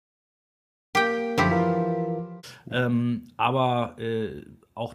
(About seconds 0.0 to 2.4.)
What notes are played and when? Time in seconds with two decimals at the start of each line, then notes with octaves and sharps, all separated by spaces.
0.95 A#3 G4 A#4 G5
1.38 F#2 D3 F3 E4 G4
1.51 E3 F4 A#4